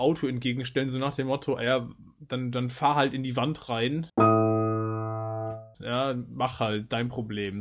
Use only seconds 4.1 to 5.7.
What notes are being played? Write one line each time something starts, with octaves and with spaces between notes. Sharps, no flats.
A2 D#6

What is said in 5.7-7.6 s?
ja, mach halt dein Problem.